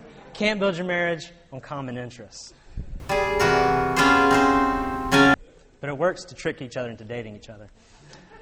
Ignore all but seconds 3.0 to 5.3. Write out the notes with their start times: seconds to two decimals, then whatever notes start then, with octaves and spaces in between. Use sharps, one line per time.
3.09 G3 G#4
3.39 C3 E3 F#4 A#4
3.96 B3 C#4 F4 G4 G#4 C5
4.31 C4 D#4 C5
5.12 C#3 F#3 C#4 A#4 G#5 A5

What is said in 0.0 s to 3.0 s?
Can't build your marriage on common interests.